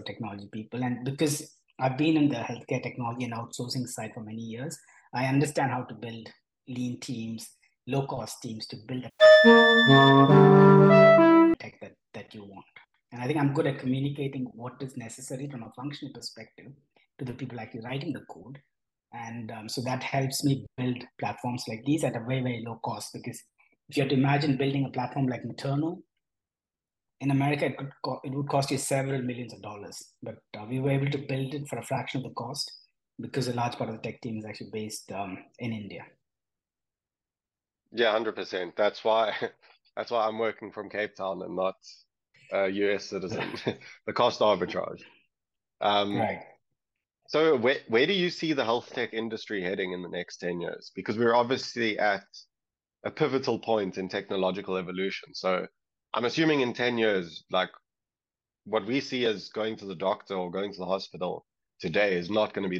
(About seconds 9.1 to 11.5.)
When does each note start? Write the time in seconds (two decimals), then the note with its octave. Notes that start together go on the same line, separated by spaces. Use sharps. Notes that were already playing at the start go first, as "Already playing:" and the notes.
9.20 D#5 A6
9.44 A#3
9.86 C#3
10.28 D3 G3
10.90 E5
11.18 E4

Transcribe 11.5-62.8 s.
tech that, that you want. And I think I'm good at communicating what is necessary from a functional perspective to the people actually writing the code. And um, so that helps me build platforms like these at a very, very low cost. Because if you have to imagine building a platform like Maternal, in America, it, could co- it would cost you several millions of dollars. But uh, we were able to build it for a fraction of the cost because a large part of the tech team is actually based um, in India. Yeah, hundred percent. That's why that's why I'm working from Cape Town and not a US citizen. the cost arbitrage. Um, right. So where where do you see the health tech industry heading in the next 10 years? Because we're obviously at a pivotal point in technological evolution. So I'm assuming in 10 years, like what we see as going to the doctor or going to the hospital today is not going to be